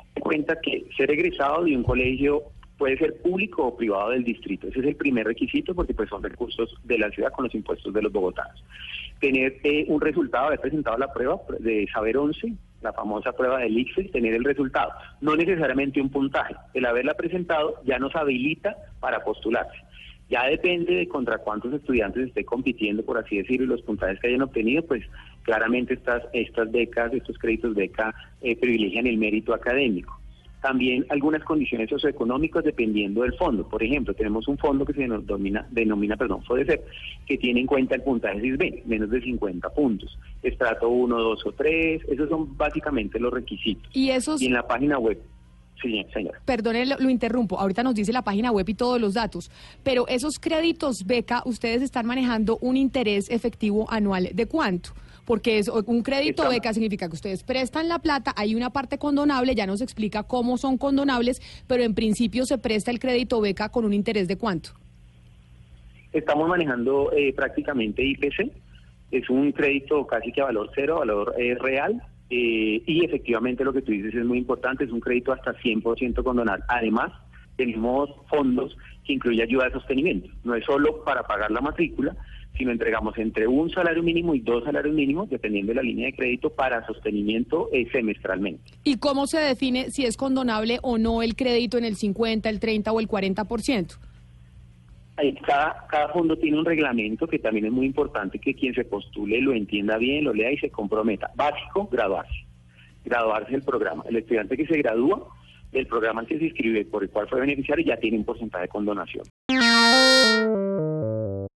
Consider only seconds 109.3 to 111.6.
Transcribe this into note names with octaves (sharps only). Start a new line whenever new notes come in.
C4
A#3 A#4
C4
A3
G3
D#3
A2
G2